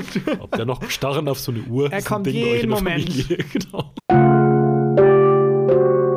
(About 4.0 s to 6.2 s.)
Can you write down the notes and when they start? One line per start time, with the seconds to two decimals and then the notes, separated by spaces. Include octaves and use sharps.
4.10 C#3 A3 F4 F#5
4.97 G4 D5
5.68 F#4 C5